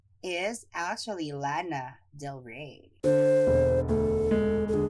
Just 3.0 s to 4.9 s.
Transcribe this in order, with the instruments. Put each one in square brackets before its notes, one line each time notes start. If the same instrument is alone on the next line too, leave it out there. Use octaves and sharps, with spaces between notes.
[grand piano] D3 [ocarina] C5
[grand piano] E1
[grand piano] D2 [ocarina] A4
[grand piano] G#3
[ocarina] A4
[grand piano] D3 [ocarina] G#4